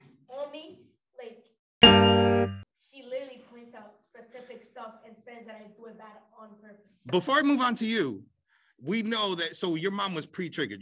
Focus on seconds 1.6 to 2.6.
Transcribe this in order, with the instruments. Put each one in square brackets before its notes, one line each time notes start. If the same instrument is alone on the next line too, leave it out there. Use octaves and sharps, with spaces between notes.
[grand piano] G2 F7 [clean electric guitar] G3 A#3